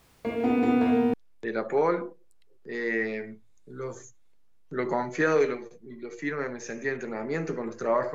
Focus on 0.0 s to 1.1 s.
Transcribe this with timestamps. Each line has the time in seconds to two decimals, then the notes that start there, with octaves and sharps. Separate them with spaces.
0.25 A#3
0.44 B3
0.63 B3
0.81 A#3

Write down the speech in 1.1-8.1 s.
de la Paul, eh, lo confiado y lo, y lo, firme me sentí en entrenamiento con los trabajos